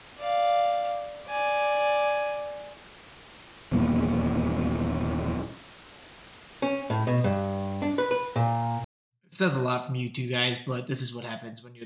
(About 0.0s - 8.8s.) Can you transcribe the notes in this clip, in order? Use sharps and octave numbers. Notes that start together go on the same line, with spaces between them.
D5 F5
D5 G#5
D#1 E2 G2 A#3
C#4
A2
B2
G2
D4
B4
B4
A#2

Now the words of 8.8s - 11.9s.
It says a lot from you two guys, but this is what happens when you're